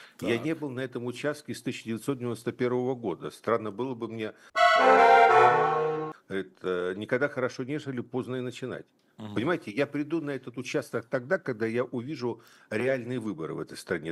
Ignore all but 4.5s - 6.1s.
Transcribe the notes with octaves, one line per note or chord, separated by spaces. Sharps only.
E5 F5 C#6 E6 F#6
G3 C4 A4 B4 C5
A#4 F5 G5
B2 F#4 A4 B4
D#3